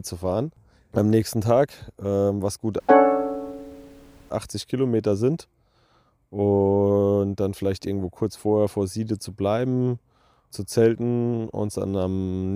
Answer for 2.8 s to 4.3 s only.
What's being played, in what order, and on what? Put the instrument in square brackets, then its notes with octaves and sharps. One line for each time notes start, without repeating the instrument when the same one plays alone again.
[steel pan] C#4 D4 A4 C#5 F#5 G#5